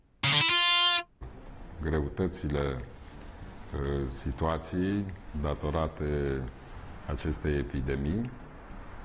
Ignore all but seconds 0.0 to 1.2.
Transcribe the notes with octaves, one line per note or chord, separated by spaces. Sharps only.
C#3
D3
E4
F4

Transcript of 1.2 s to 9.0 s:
greutățile uh, situației datorate acestei epidemii